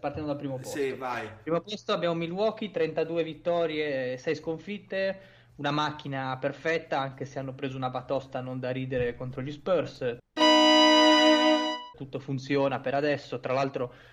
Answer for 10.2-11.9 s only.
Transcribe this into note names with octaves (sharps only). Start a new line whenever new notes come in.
B3 D#4 B5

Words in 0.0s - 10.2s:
partendo dal primo posto. Sì, vai. Primo posto abbiamo Milwaukee, 32 vittorie, 6 sconfitte, una macchina perfetta, anche se hanno preso una batosta non da ridere contro gli Spurs,